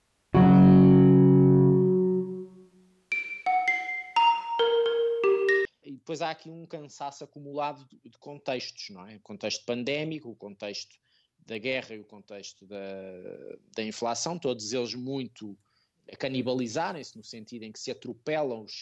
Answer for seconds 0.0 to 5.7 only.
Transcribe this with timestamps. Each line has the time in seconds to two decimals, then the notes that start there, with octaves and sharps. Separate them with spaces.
0.35 C#3 F#3 F#4
3.12 D7
3.46 F#5
3.68 C7
4.16 A#5
4.59 A#4
4.86 A#4
5.24 G4
5.49 A#6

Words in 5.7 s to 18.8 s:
E depois há aqui um cansaço acumulado de, contextos, não é? O contexto pandémico, o contexto da guerra e o contexto da, da inflação, todos eles muito a canibalizarem-se, no sentido em que se atropelam